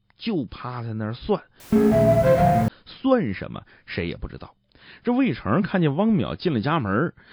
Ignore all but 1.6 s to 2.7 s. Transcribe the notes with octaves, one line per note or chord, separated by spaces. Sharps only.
A3 C#4 G#4
A#1 D#2 E5
E5
C#3 F3 C5
E1 D#3 F#3 F5
A2